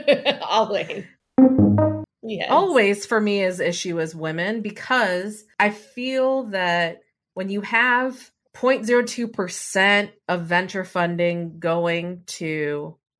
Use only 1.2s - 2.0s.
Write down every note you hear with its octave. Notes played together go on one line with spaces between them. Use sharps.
C4
G#2
D#4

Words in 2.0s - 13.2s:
Yes. Always for me is issue is women because I feel that when you have 0.02% of venture funding going to